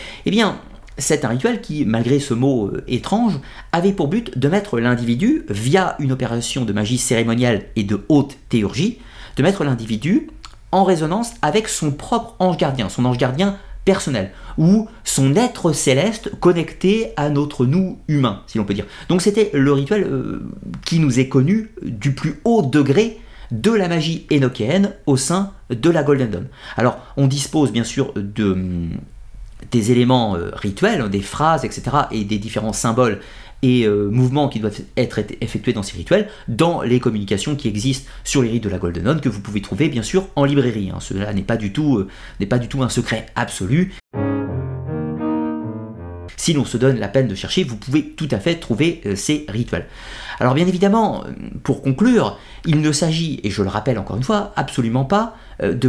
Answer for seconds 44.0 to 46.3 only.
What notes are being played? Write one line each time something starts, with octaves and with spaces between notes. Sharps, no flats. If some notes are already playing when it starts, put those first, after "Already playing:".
G#2 C#4
F2 C3
D#3 A#3
A#3 D#4
A2
F2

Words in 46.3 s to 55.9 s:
Si l'on se donne la peine de chercher, vous pouvez tout à fait trouver euh, ces rituels. Alors bien évidemment, pour conclure, il ne s'agit, et je le rappelle encore une fois, absolument pas de